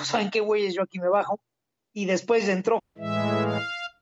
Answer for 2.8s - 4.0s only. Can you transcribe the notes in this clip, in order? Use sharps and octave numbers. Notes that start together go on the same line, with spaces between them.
A2 E3 G#3 E5
F5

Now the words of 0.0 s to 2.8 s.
¿saben qué güeyes? Yo aquí me bajo. Y después entró